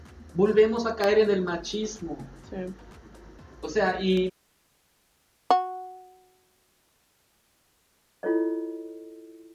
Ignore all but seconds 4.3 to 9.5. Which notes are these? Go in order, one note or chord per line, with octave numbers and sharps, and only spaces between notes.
F#4
E4 F4 A4 C#5 D#5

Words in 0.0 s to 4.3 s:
Volvemos a caer en el machismo. Sí. O sea, y